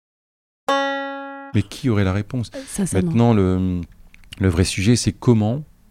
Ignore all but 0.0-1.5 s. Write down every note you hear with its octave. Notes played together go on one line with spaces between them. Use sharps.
C#4